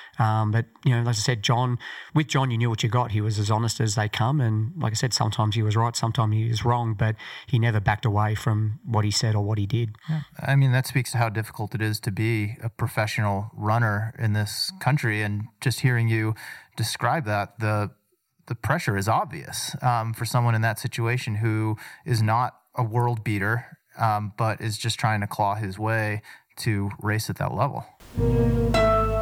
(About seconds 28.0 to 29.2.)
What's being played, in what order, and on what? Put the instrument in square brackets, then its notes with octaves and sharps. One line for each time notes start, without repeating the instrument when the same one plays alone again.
[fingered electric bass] G#1 [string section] B2 A#3
[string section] A3 [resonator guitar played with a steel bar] E5